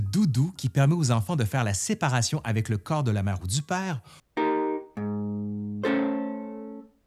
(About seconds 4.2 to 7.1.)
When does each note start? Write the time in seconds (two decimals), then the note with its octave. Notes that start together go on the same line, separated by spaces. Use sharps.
4.37 D#4 G4 A#4
4.97 G#2
5.84 A3 C#4 A4 C5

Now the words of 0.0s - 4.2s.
doudou qui permet aux enfants de faire la séparation avec le corps de la mère ou du père